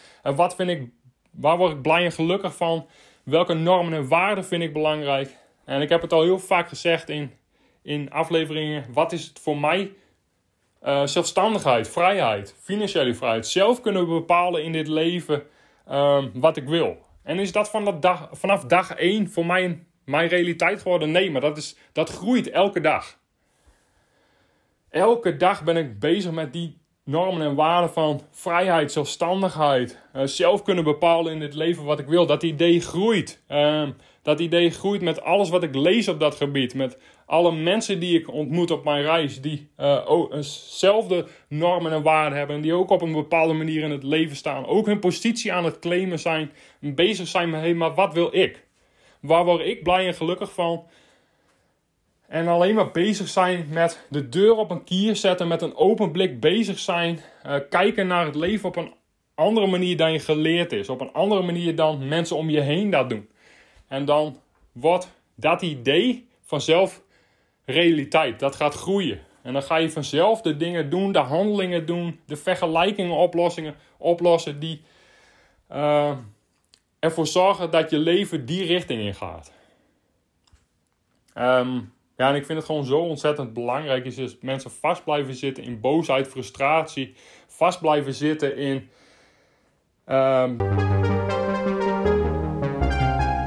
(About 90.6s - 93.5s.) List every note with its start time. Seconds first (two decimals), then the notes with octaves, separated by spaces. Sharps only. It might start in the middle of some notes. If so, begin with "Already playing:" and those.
Already playing: G2 G4
90.71 G2
90.77 G#4
90.90 G2
91.03 A#4
91.09 G3
91.29 G3 C5
91.48 G3
91.53 C5
91.66 G3
91.80 A#4
91.86 G3
92.05 D#2 G#4
92.24 D#2
92.43 D#2
92.62 C#3
92.81 C2 F5
92.90 G5
92.99 C3 F5
93.19 C2 G#5